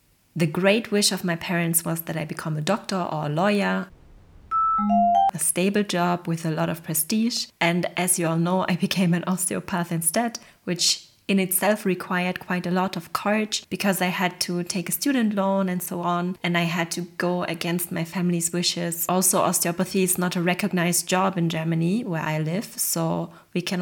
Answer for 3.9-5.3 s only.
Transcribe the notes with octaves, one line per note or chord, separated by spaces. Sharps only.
E6
G#3
F5
G5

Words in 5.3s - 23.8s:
a stable job with a lot of prestige. And as you all know, I became an osteopath instead, which in itself required quite a lot of courage because I had to take a student loan and so on, and I had to go against my family's wishes. Also, osteopathy is not a recognized job in Germany where I live, so we can